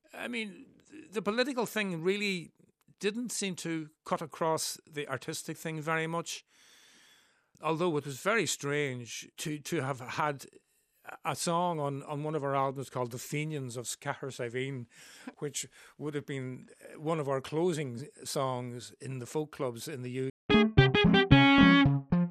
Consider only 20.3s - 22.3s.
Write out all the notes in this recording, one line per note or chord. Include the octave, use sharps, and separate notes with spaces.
A3 D4 G#4
C3 G4
G#4
F3 G#3 C4
G4
C3 C#4
F3 G#3 C4
C#3
F3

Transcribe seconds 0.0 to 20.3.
I mean, the political thing really didn't seem to cut across the artistic thing very much although it was very strange to, to have had a song on, on one of our albums called The Fenians of Scaher which would have been one of our closing songs in the folk clubs in the